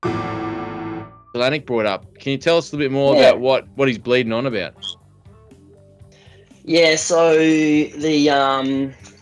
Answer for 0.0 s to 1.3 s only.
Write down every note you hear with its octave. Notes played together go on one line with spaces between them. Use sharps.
G#1 E2 A2 F3 D6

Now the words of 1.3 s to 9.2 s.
Atlantic brought up. Can you tell us a little bit more Yeah. about what what he's bleeding on about? Yeah, so the um,